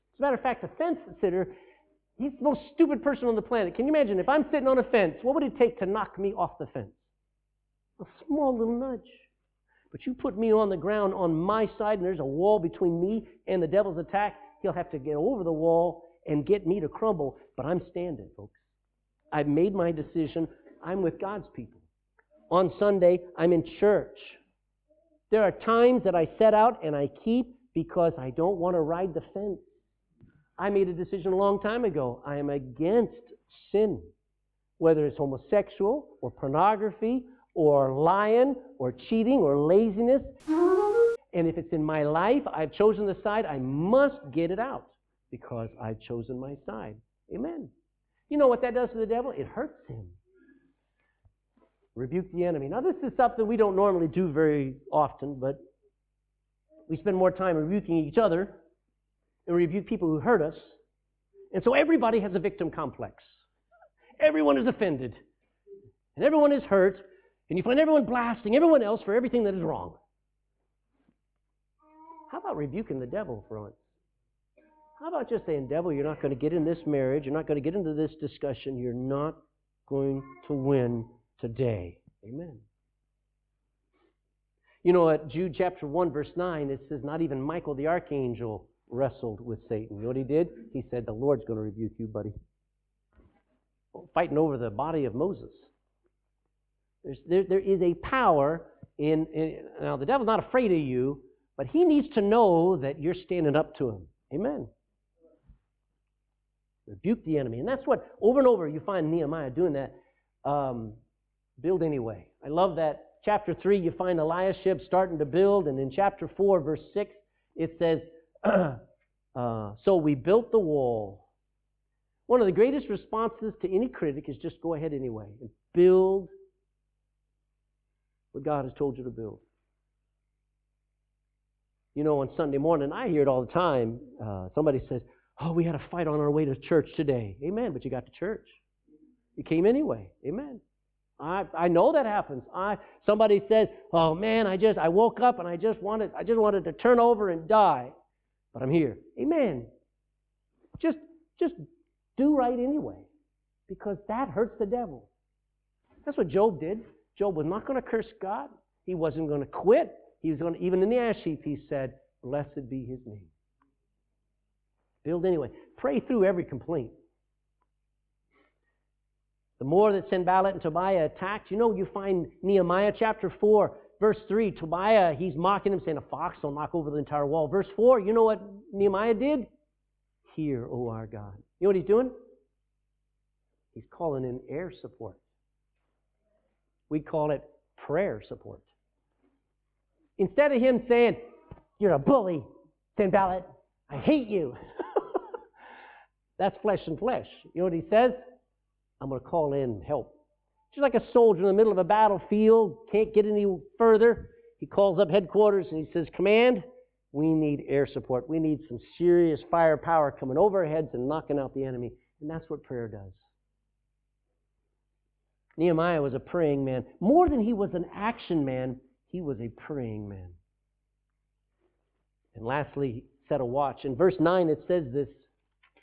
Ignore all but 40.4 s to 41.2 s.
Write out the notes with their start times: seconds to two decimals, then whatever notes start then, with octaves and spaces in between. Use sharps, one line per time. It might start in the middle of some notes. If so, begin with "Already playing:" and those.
40.48 D#4
40.57 F4
40.66 F#4
40.76 G#4
40.92 A#4